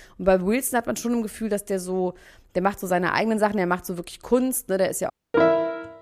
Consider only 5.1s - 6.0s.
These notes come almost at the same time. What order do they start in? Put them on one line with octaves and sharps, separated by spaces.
A#4 E4 E5